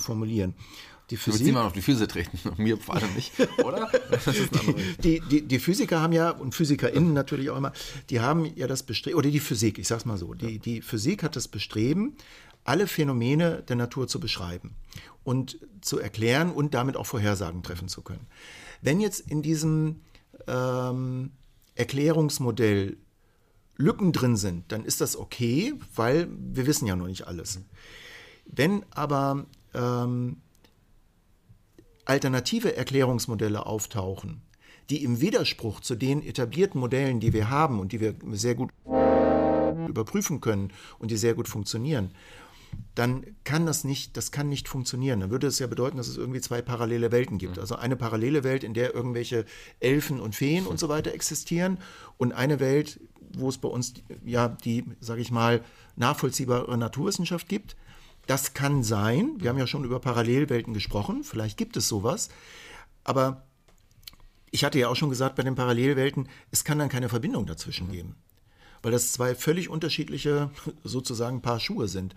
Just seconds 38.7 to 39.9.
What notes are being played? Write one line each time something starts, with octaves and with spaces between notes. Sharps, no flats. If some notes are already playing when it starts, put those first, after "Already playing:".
D#2 D#3 A3 C4 D#4
E3